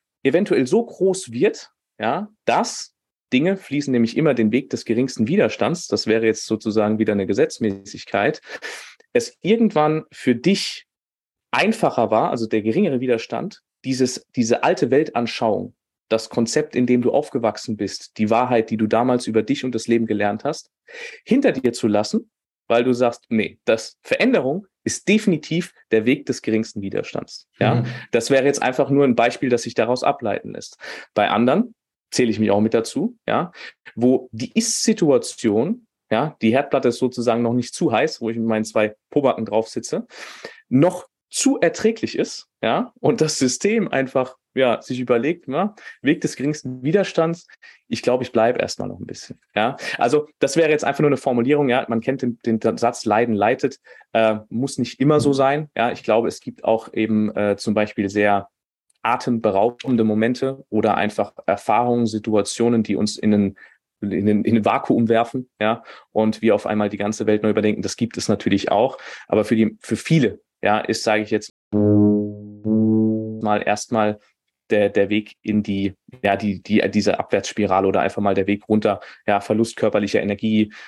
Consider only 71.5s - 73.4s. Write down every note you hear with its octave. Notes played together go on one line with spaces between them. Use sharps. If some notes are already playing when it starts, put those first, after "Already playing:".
G#2
A2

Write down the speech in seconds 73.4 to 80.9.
mal, erstmal der, der Weg in die, ja, die, die, diese Abwärtsspirale oder einfach mal der Weg runter, ja, Verlust körperlicher Energie,